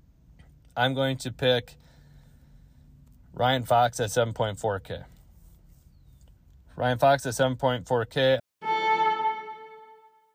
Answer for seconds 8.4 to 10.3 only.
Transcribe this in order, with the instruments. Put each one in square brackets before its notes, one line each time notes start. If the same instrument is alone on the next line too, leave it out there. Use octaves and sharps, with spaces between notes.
[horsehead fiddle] A4